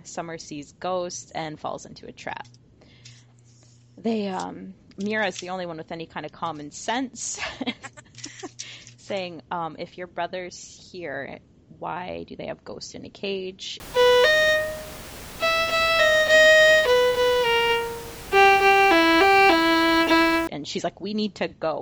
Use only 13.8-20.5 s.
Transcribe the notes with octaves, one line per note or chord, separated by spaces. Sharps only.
B4
D#5
E5
E5
D#5
D#5
B4
B4
A#4
G4
G4
E4
G4
E4
E4